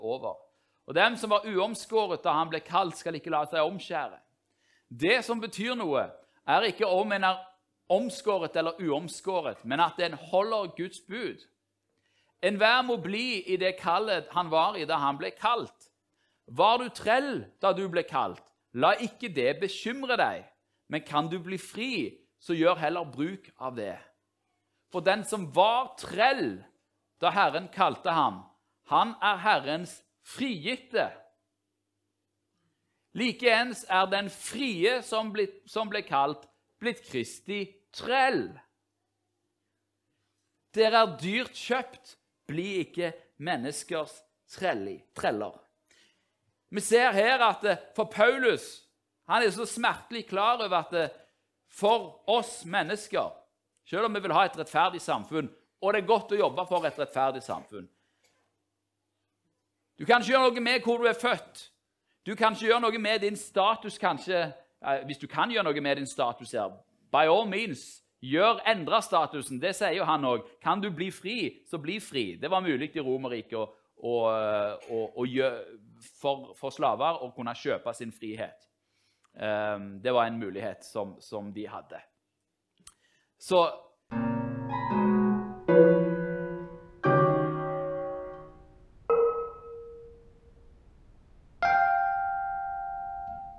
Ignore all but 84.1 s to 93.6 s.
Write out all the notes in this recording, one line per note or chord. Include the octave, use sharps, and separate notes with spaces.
A#2 C#3 A#3 C4
G#5 A#5 B5
B2 G#3 F#4 C5 D#5
E3 F3 B4 C#5
D#3 C#4 F#4 D6 G6
A#4
F5 G5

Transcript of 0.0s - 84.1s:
over. Og den som var uomskåret da han ble kalt, skal ikke la seg omskjære. Det som betyr noe, er ikke om en er omskåret eller uomskåret, men at en holder Guds bud. Enhver må bli i det kallet han var i da han ble kalt. Var du trell da du ble kalt? La ikke det bekymre deg, men kan du bli fri, så gjør heller bruk av det. For den som var trell da Herren kalte ham, han er Herrens frigitte. Likeens er den frie som ble, som ble kalt, blitt Kristi trell. Dere er dyrt kjøpt, bli ikke menneskers treller. Vi ser her at eh, for Paulus han er så smertelig klar over at eh, for oss mennesker selv om vi vil ha et rettferdig samfunn, og det er godt å jobbe for et rettferdig samfunn. Du kan ikke gjøre noe med hvor du er født. Du kan ikke gjøre noe med din status, kanskje. Hvis du kan gjøre noe med din status her, by all means, gjør, endre statusen. Det sier jo han òg. Kan du bli fri, så bli fri. Det var mulig i Romerriket for, for, slaver å kunne kjøpe sin frihet. Um, det var en mulighet som, som de hadde. Så